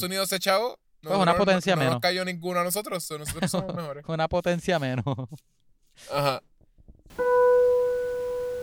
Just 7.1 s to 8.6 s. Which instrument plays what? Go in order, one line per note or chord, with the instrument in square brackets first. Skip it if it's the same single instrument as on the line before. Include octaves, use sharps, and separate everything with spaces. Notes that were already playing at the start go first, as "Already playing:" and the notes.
[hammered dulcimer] B4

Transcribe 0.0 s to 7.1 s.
Unidos se chavo. Pues una potencia no, menos. nos cayó ninguno a nosotros, so nosotros somos mejores. Una potencia menos. Ajá.